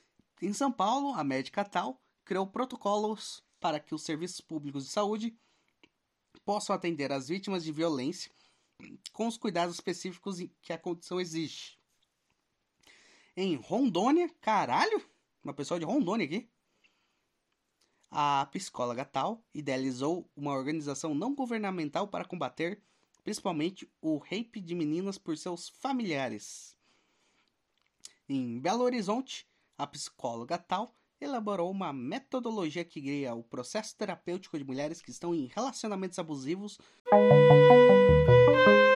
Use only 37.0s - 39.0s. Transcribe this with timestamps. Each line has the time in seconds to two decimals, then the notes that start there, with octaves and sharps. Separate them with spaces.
37.11 G#3 B4
37.31 D3
37.50 D3
37.70 B3
37.89 G3
38.09 D#2
38.28 B2 B4
38.47 D4
38.57 C5
38.66 G#3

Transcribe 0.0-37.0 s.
Em São Paulo, a médica Tal criou protocolos para que os serviços públicos de saúde possam atender as vítimas de violência com os cuidados específicos que a condição exige. Em Rondônia, caralho, uma pessoa de Rondônia aqui. A psicóloga Tal idealizou uma organização não governamental para combater principalmente o rape de meninas por seus familiares. Em Belo Horizonte, a psicóloga Tal elaborou uma metodologia que guia o processo terapêutico de mulheres que estão em relacionamentos abusivos